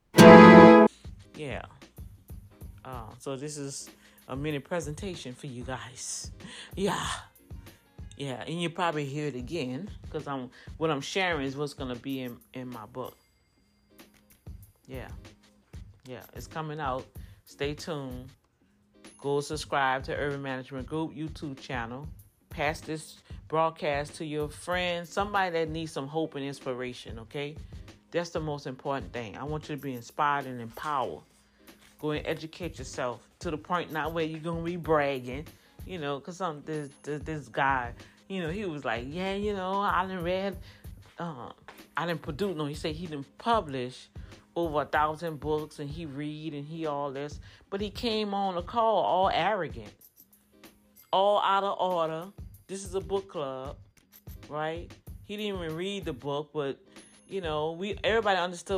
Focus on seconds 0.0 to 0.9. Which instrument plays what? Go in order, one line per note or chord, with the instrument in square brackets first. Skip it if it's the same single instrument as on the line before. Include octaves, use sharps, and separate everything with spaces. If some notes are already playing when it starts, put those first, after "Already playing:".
[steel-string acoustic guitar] G#2 F3 F#3 [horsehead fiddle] A3 [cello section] E4 G#4 B4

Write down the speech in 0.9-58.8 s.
Yeah. Uh, so this is a mini presentation for you guys. Yeah. Yeah, and you probably hear it again because I'm what I'm sharing is what's gonna be in, in my book. Yeah. Yeah, it's coming out. Stay tuned. Go subscribe to Urban Management Group YouTube channel pass this broadcast to your friends, somebody that needs some hope and inspiration, okay? That's the most important thing. I want you to be inspired and empowered. Go and educate yourself to the point not where you're gonna be bragging, you know, because some this, this, this guy, you know, he was like, yeah, you know, I didn't read, uh, I didn't produce. No, he said he didn't publish over a thousand books and he read and he all this, but he came on a call all arrogant all out of order. This is a book club, right? He didn't even read the book, but you know, we everybody understood